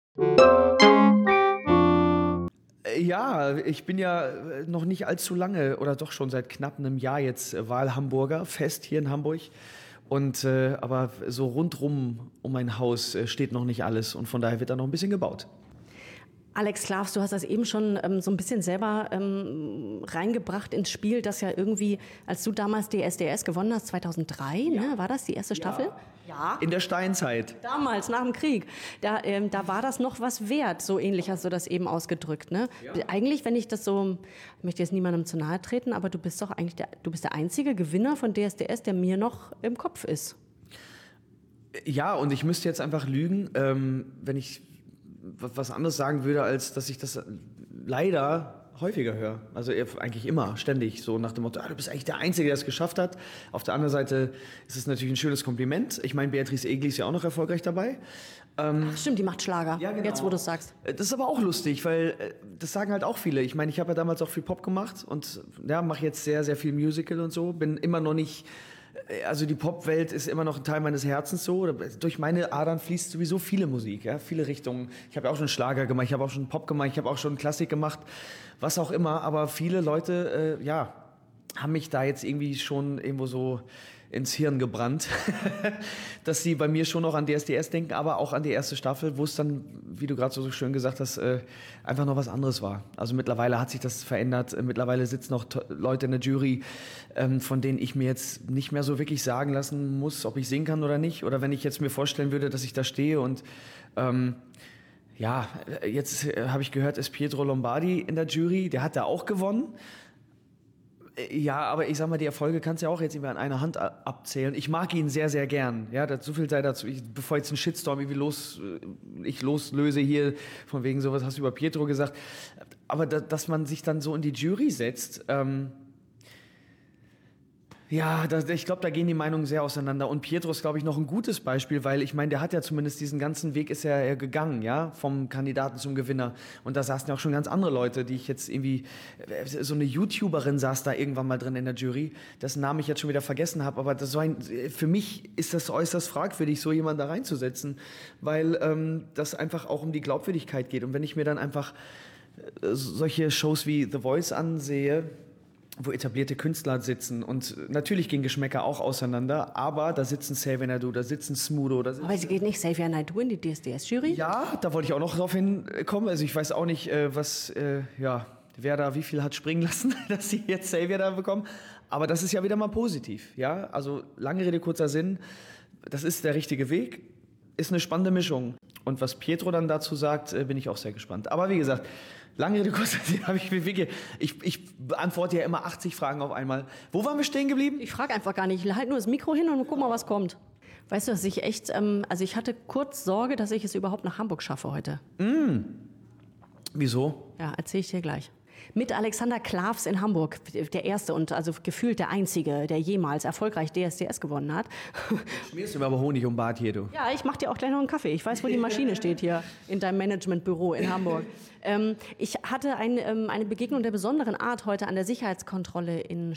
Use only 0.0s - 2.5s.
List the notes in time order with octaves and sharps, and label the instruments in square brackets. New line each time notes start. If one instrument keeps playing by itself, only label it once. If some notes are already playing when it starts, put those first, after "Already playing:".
[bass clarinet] D3 [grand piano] F3 F#4
[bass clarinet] E2 [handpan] C5 [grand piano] E5 D6 G6 [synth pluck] E6
[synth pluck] G#3 C6 [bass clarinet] C#4
[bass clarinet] G4 [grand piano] A#6 C#7 D7
[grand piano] F2 F4 C#6 [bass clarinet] D4